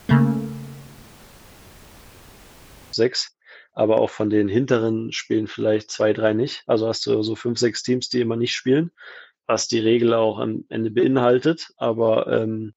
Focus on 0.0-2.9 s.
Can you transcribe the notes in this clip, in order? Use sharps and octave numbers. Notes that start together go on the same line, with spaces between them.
C#3 A3 A#3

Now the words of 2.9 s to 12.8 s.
6, aber auch von den hinteren spielen vielleicht zwei, drei nicht. Also hast du so fünf, sechs Teams, die immer nicht spielen, was die Regel auch am Ende beinhaltet, aber ähm,